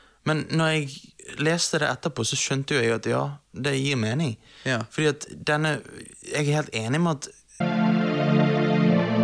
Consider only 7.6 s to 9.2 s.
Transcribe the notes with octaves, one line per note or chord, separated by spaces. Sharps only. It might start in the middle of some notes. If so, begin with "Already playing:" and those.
Already playing: D3 F3 A3 F5
D#5
A#2 F3 A3 D5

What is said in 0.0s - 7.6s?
Men når jeg leste det etterpå, så skjønte jeg at ja, det gir mening. Ja. Fordi at denne Jeg er helt enig med at